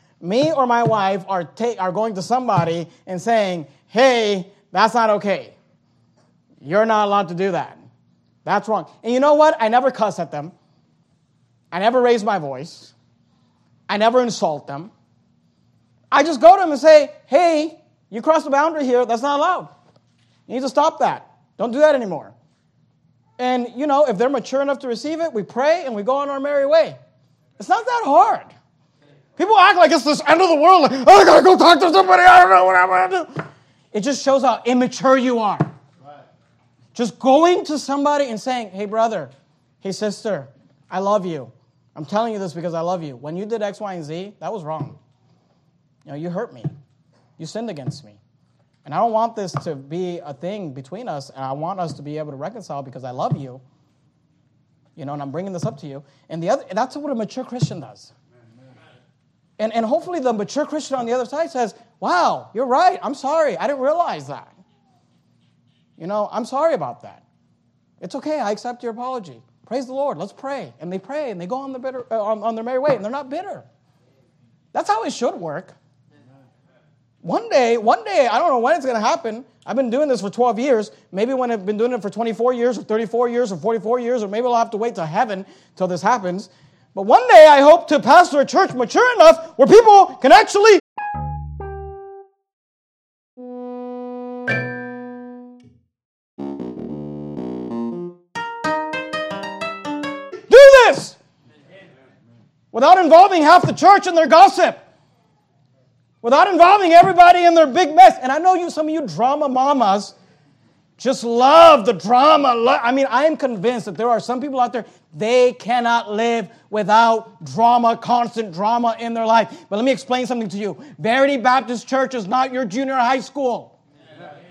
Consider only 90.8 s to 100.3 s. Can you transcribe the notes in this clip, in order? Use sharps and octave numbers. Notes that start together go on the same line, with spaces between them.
G#5
D2
G4
B3
B1 A2 E3 G6 A6 D7
C#2
B1
D#1
D2
B1
A#2
F3
A#4
D#4
C5
D#5
G3
A#5
E5
D4
C#5